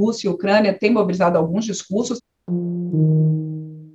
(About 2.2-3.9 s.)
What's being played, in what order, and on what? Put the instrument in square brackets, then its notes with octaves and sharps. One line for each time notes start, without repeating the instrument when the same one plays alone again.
[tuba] F3
D#3